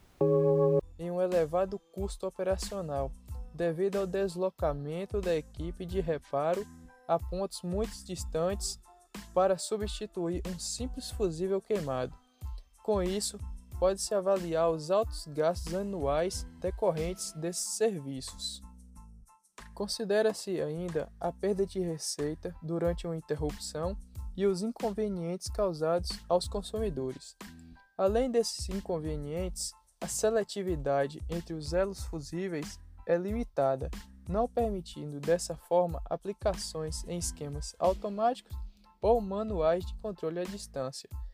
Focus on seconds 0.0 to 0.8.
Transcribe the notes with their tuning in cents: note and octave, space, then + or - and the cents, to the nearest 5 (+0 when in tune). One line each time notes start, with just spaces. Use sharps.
D#3 +0 G#4 +0 C#5 +0